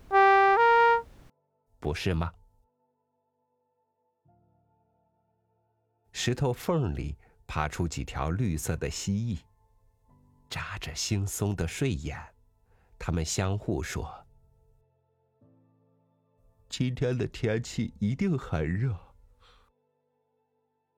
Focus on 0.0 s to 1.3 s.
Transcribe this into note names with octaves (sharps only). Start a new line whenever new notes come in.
G4
A#4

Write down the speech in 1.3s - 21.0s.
不是吗？”石头缝里爬出几条绿色的蜥蜴，眨着惺忪的睡眼，他们相互说：“今天的天气一定很热。”